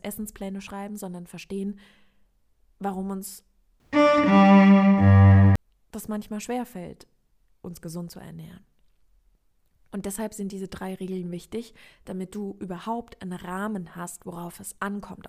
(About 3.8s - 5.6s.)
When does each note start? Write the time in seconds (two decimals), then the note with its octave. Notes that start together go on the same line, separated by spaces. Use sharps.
3.93 D4
4.27 G3
4.99 G2